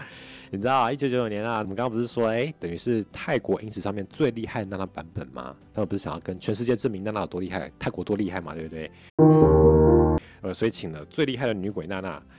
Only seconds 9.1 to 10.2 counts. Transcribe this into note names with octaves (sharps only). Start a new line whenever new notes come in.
D#3
D#2
A#3
F4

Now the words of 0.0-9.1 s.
你知道啊，一九九九年啊，我们刚刚不是说，诶，等于是泰国影史上面最厉害的娜娜版本吗？他们不是想要跟全世界证明娜娜有多厉害，泰国多厉害嘛，对不对？